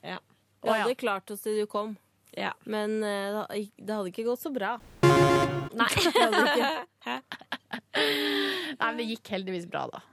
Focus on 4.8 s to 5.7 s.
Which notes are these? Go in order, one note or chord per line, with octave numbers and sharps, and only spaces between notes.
C#3 F4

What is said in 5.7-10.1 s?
Nei. Det. Nei, men det gikk heldigvis bra, da.